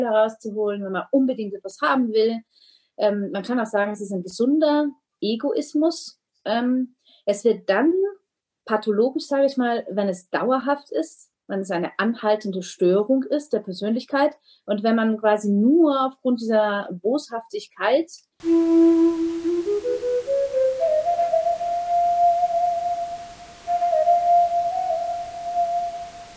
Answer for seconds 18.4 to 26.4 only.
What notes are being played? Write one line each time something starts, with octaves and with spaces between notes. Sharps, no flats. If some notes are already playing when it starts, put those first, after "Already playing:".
E4
E4
F4
G#4
B4
B4
C#5
C5
E5
D#5
F5
F5
E5
F5
F5
F5
F5
D#5
F5
F5
F#5
E5
F5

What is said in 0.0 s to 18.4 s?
herauszuholen, wenn man unbedingt etwas haben will. Ähm, man kann auch sagen, es ist ein gesunder Egoismus. Ähm, es wird dann pathologisch, sage ich mal, wenn es dauerhaft ist, wenn es eine anhaltende Störung ist der Persönlichkeit und wenn man quasi nur aufgrund dieser Boshaftigkeit